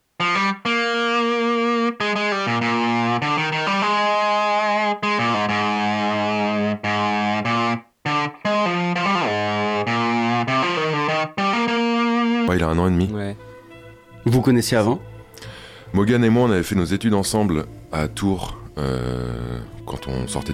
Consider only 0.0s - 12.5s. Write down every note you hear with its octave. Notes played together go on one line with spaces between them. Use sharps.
F3
G3
A#3
G#3
G#3
G3
A#2
A#2
D3
D#3
D#3
G3
G#3
G#3
A#2
G#2
G#2
G#2
A#2
D3
G#3
F3
F3
G3
F3
G#2
A#2
C3
F3
D#3
D3
D#3
G3
A#3
A#3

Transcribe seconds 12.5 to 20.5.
il a un an et demi. Vous connaissiez avant? Mogan et moi, on avait fait nos études ensemble à Tours euh, quand on sortait